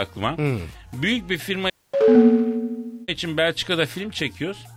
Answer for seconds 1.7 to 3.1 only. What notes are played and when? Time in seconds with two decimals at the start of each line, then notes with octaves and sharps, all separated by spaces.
1.94 C#5
2.01 A4
2.08 B3
2.15 A#3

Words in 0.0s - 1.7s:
aklıma. Büyük bir firma